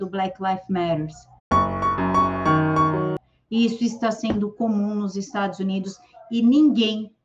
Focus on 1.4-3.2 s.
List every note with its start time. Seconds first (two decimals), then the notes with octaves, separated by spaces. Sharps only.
1.51 F#1 C#6
1.82 C#6
1.98 F#2
2.14 C#6
2.46 D#3 C#6
2.76 C#6
2.93 F#3